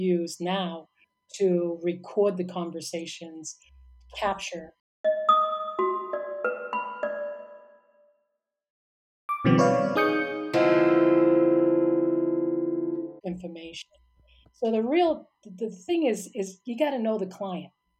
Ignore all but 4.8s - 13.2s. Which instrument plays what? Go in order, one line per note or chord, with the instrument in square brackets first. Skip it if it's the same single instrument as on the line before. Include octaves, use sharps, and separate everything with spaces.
[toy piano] D#5
D#6
F#4
D5
B4
B5
D5
[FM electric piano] D6
B2 D#3 F3 G3 B3 C4
B4 C#5 D5 F5
D#4 G#4 D#6 G6 C#7
[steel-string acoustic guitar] D3 E3 F3 G#3 A3 C4